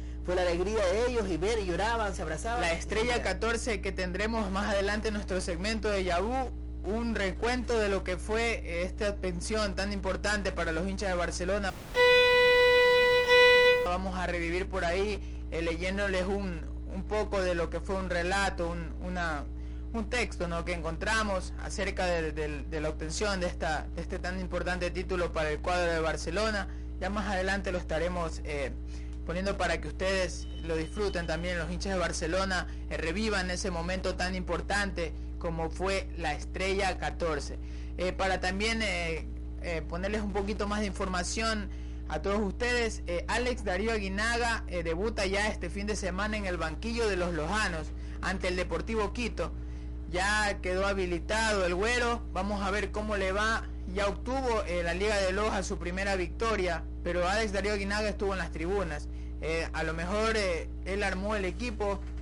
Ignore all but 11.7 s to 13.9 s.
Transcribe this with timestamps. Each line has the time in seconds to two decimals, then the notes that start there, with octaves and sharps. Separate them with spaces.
11.95 B4
13.26 B4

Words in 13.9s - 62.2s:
Vamos a revivir por ahí eh, leyéndoles un, un poco de lo que fue un relato, un, una, un texto ¿no? que encontramos acerca de, la obtención de, esta, de este tan importante título para el cuadro de Barcelona. Ya más adelante lo estaremos eh, poniendo para que ustedes lo disfruten también, los hinchas de Barcelona eh, revivan ese momento tan importante como fue la estrella 14. Eh, para también eh, eh, ponerles un poquito más de información a todos ustedes, Alex Darío Aguinaga debuta ya este fin de semana en el banquillo de los Lojanos ante el Deportivo Quito. Ya quedó habilitado el güero, vamos a ver cómo le va. Ya obtuvo la Liga de Loja su primera victoria, pero Alex Darío Aguinaga estuvo en las tribunas. A lo mejor él armó el equipo,